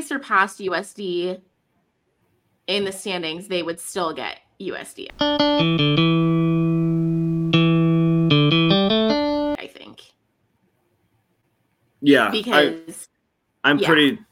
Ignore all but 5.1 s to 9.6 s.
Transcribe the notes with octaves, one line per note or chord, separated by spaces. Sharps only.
D4
D4
E3
D3
E3
E3
D3
E3
G3
A3
D4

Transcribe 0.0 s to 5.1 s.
surpassed USD in the standings, they would still get USD,